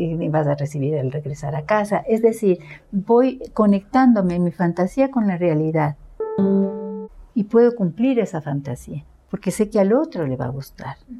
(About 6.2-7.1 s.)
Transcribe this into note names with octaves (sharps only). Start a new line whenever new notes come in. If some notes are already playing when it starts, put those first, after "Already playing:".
Already playing: A4
G3